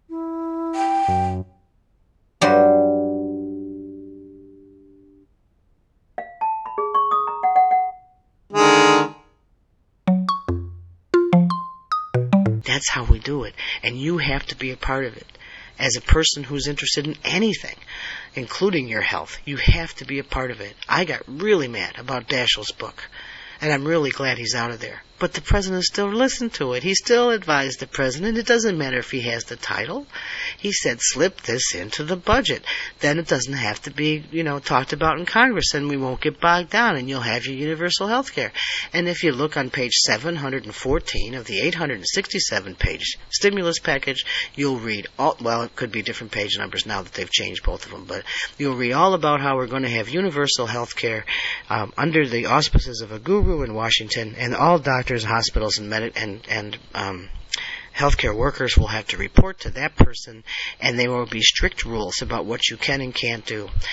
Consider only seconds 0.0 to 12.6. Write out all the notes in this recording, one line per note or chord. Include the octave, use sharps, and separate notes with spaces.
E4
G5
F#2
G2 F#3 G3 C5 C6
F5
A5
B5
G#4
C#6
D#6
A#5
F#5
F#5
F#5
D3 D#3 G#3
F#3
C#6
F2
F4
F3
C6
D#6
B2
G3
A2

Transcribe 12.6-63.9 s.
That's how we do it. And you have to be a part of it. As a person who's interested in anything, including your health, you have to be a part of it. I got really mad about Daschle's book. And I'm really glad he's out of there. But the president still listened to it. He still advised the president. It doesn't matter if he has the title. He said, slip this into the budget. Then it doesn't have to be, you know, talked about in Congress and we won't get bogged down and you'll have your universal health care. And if you look on page 714 of the 867 page stimulus package, you'll read all, well, it could be different page numbers now that they've changed both of them, but you'll read all about how we're going to have universal health care um, under the auspices of a guru in Washington and all doctors doctors, hospitals, and med- and and um, healthcare workers will have to report to that person, and there will be strict rules about what you can and can't do,